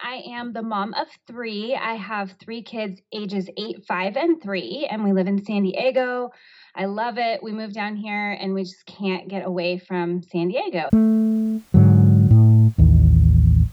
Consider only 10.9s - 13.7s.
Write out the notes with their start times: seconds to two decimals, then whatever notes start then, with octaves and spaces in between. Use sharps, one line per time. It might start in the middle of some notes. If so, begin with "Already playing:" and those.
10.93 A3
11.74 G#2 D3 F#3
12.31 A2
12.78 A1 D#2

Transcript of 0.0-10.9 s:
I am the mom of three. I have three kids, ages eight, five, and three, and we live in San Diego. I love it. We moved down here and we just can't get away from San Diego.